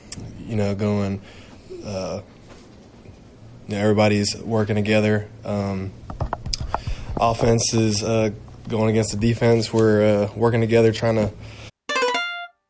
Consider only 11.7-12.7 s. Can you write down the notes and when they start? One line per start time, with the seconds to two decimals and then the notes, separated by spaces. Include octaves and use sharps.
11.89 D5
11.95 C5
12.02 B4
12.08 B5
12.14 F5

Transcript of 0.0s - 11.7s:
you know, going. Uh, you know, everybody's working together. Um, offense is uh, going against the defense. We're uh, working together, trying to,